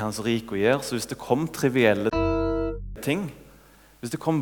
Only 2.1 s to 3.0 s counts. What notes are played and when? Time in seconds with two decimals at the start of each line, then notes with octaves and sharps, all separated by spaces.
2.13 F1 F#2 E4 A#4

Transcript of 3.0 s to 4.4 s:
ting, hvis det kom